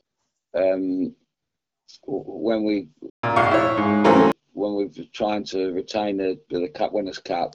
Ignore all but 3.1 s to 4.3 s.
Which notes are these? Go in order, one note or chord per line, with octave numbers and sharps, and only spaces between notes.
A#2
A#1 F5 C#6
E4 C#5
G#2
E3 F#3 A3 A#3 C4 C#4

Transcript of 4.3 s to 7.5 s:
when we were trying to retain the, the Cup Winners' Cup.